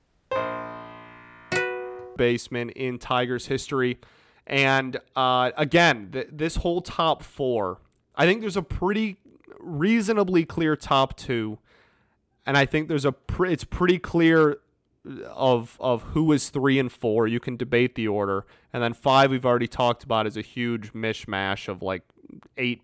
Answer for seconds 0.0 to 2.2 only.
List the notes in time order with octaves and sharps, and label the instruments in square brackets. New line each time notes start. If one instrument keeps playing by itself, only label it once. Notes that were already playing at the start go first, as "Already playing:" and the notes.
[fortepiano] A#1 C5
[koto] F#4 B4